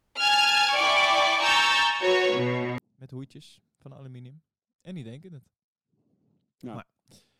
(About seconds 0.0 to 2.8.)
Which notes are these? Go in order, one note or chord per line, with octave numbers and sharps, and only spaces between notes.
G#5 A5 F6 G#6
E4 D5 G5 G#5 C#6 D6
G#5 A#5 C#6 E6 G6 A6
F#4 B4 C#5 C#6
B2